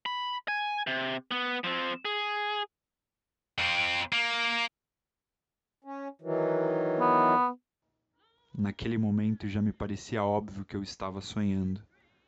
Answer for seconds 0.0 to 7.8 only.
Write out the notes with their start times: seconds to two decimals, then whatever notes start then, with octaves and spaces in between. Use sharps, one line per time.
0.06 B5
0.48 G#5
0.87 C3
1.31 B3
1.64 F3 C4
2.05 G#4
3.59 F2 C4
4.12 A#3
5.84 C#4
6.21 D#3 E3 F#3
7.00 B3